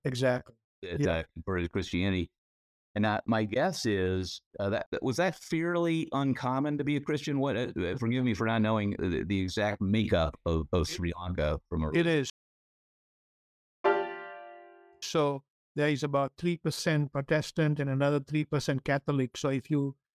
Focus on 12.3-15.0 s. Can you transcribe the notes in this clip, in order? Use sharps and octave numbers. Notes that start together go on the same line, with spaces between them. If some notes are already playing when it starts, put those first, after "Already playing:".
F4 G4 D5 A5 F6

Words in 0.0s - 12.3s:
Exactly. Uh, converted Christianity. And I, my guess is uh, that was that fairly uncommon to be a Christian. What? Uh, forgive me for not knowing the, the exact makeup of, of Sri Lanka from a It is.